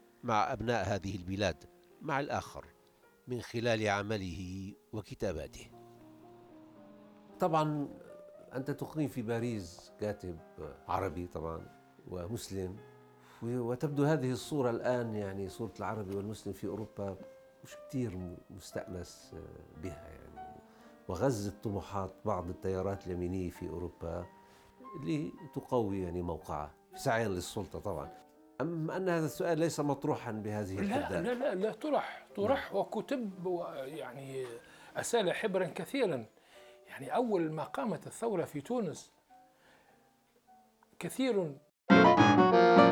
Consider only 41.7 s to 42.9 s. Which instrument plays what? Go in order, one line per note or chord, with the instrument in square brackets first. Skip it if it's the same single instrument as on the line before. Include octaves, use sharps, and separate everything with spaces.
[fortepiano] F#2 B2 A3 [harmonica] C5 F5
[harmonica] F4 D#5 [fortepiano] B5
[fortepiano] A#1 G#2 D4 [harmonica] G#5
[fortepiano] F#3 [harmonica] F#4
[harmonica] F3 A#3
[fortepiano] F#2 A#2 D5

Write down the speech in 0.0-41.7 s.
مع أبناء هذه البلاد مع الآخر من خلال عمله وكتاباته. طبعا أنت تقيم في باريس كاتب عربي طبعا ومسلم وتبدو هذه الصورة الآن يعني صورة العربي والمسلم في أوروبا مش كتير مستأنس بها يعني. وغزت طموحات بعض التيارات اليمينية في أوروبا لتقوي يعني موقعها سعيا للسلطة طبعا. أم أن هذا السؤال ليس مطروحا بهذه لا الحدة. لا لا لا طرح طرح وكتب و- يعني أسال حبرا كثيرا. يعني أول ما قامت الثورة في تونس كثير